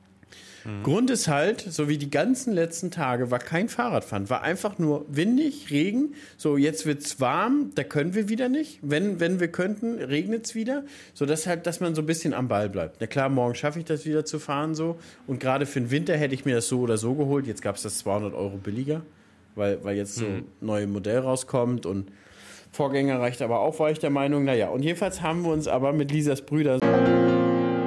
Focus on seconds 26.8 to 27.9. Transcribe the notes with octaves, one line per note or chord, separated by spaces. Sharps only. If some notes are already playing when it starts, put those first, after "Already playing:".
A#2 F3 C#4
C4
F4
F4